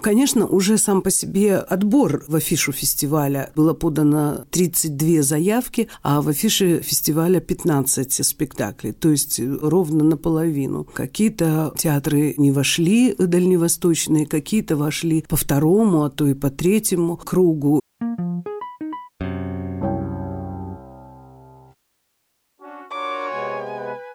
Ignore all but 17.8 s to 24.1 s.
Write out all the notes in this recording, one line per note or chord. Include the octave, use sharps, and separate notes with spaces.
A#3
F3
G#4
B5
D#4
B5
F#2 C3
C2 C#5 G5
C#4 D4 F#4
D4 F4 F#4 A#4 C#5 D6
C3 G#3 B3 G#5
B4